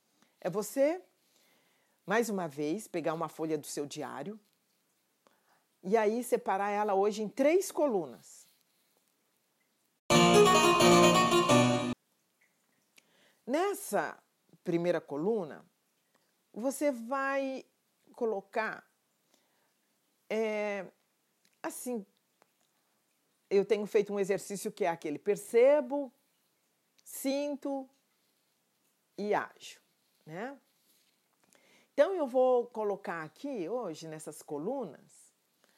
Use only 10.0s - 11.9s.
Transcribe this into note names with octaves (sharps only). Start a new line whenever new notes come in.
A#2 F3 D4
G#4
F#4
D#4
F4
A#2 F3 D#4
D4
D#4
F#4
F4
B2 D4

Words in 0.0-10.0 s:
é você, mais uma vez, pegar uma folha do seu diário e aí separar ela hoje em três colunas.